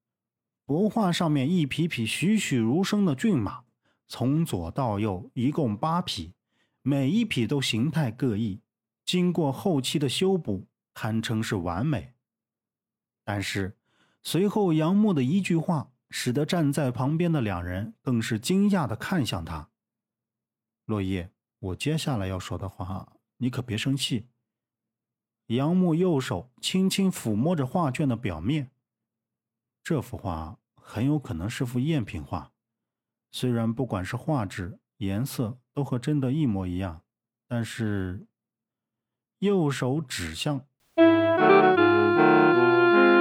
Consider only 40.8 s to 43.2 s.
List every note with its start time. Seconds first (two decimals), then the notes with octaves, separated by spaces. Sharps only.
40.99 G#2 E4
41.37 D#3 F#3 A3 F#4
41.48 G4
41.60 F#4
41.75 G#2 F4
42.15 D#3 F#3 A3
42.52 B2
42.90 G#3
42.96 C4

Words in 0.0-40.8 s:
帛画上面一匹匹栩栩如生的骏马，从左到右一共八匹，每一匹都形态各异，经过后期的修补。堪称是完美，但是随后杨木的一句话，使得站在旁边的两人更是惊讶的看向他。落叶，我接下来要说的话，你可别生气。杨木右手轻轻抚摸着画卷的表面，这幅画很有可能是幅赝品画，虽然不管是画质、颜色都和真的一模一样，但是右手指向。